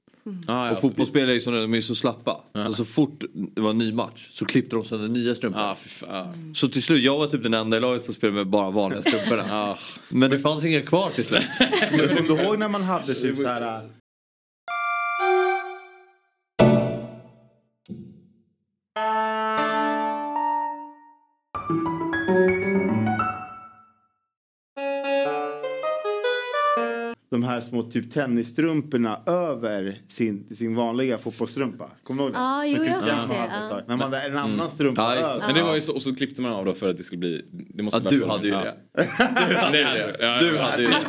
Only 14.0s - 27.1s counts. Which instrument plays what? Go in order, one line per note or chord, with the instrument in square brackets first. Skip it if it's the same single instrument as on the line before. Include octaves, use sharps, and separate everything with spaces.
[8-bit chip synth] F5 D6
[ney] F#4 [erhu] G5
[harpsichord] A#1 B2 A3 D4 D5 E5
[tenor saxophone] A3 [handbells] A5
[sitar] D4
[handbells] A#5
[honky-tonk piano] D6
E3
B5
E4
G#6
F#3
C#7
G3
F#2
A2
F#5
E6
[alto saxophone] C#4
C#4
D3
C5
D#5
G#4
B4
D5
A#3